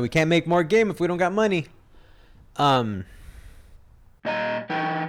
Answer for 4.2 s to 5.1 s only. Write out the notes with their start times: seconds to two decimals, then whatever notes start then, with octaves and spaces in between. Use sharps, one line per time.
4.25 A#2 D#5 A#5
4.69 E3 D#4 E4 B4 G5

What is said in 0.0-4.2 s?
We can't make more game if we don't got money. Um.